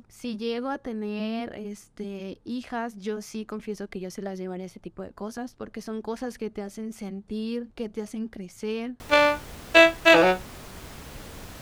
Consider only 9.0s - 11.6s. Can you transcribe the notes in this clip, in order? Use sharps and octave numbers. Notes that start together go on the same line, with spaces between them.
D4
E4
E4
E3
F#3